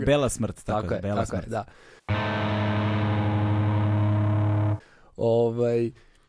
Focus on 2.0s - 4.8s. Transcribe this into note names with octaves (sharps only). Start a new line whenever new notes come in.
G#2 A3